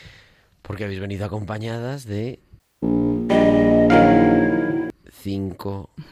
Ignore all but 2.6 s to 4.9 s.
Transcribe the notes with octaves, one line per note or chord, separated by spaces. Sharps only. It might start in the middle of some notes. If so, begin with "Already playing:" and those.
A#1
A#1 G3 D#5
D#3 F#3 E4 F5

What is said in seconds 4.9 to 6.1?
cinco